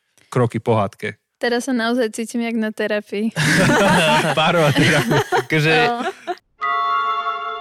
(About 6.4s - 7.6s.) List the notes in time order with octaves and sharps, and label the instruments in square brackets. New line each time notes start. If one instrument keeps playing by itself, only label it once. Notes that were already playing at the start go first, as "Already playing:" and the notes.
[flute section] G#4 C#6 E6 [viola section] A4 F5 [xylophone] D#6 B6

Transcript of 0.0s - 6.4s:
kroky pohádke. Teraz sa naozaj cítim jak na terapii. Párova terapia. Akože, No.